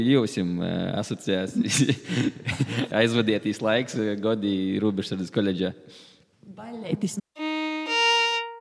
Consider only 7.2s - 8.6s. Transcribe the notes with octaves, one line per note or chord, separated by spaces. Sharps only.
D#4
A#4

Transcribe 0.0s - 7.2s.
jūs asociējās? Aizvadieties laiks, gadi Rūbežsardas koledžā. Baļētis